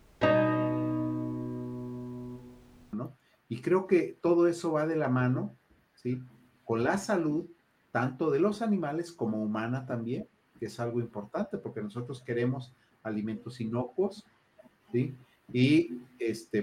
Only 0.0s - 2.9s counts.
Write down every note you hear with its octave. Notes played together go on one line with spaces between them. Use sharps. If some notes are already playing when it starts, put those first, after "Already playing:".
B2 D#4